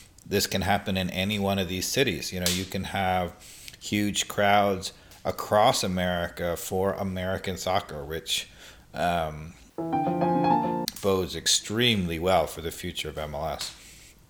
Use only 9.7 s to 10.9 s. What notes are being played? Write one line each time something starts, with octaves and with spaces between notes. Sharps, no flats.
E3
D3 G5
F3
F3 G#5
D3
G#5
A#3 A5
F3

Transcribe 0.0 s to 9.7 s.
this can happen in any one of these cities. You know, you can have huge crowds across America for American soccer, which um,